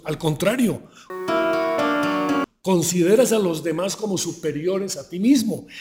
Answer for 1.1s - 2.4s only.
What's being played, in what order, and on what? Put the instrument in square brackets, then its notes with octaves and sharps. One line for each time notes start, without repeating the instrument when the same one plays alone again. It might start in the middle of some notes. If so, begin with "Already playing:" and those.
Already playing: [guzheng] F#3 F#4
[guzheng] A#3 [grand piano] E4
[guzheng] F#4
[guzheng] A#3 [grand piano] D4
[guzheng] F#3
[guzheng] A#3 [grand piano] C#4